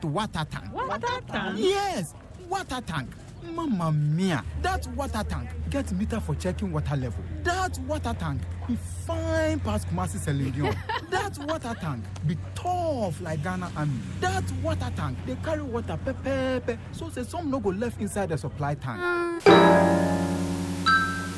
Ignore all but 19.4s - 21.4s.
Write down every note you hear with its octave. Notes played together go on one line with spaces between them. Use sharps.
F#2 F3 G#3 E4 G4 D5 G5
E6 G6